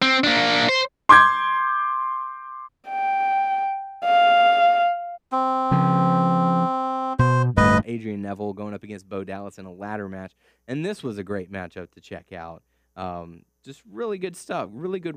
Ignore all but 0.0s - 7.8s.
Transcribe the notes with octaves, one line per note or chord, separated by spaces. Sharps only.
C4
A#3 D4
C5
C6 D6 G6 G#6
G5
F5
C4
C#3 F3
B2 C5
D1 G2 A3 B4 D#5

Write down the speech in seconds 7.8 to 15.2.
Adrian Neville going up against Bo Dallas in a ladder match, and this was a great matchup to check out. Um, just really good stuff, really good